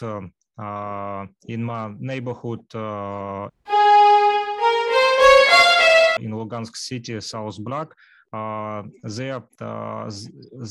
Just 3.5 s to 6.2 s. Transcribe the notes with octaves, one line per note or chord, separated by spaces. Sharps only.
G#4
A#4
C5
C#5
F5
E5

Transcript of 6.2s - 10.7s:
in Lugansk city, South Block, uh, there uh,